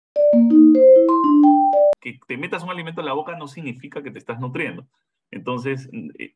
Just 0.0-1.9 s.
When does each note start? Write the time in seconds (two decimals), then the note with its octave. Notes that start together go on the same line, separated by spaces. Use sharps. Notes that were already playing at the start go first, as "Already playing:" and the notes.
0.16 D5
0.33 A#3
0.50 D#4
0.75 C5
0.96 E4
1.09 C6
1.24 D4
1.43 G5
1.73 D5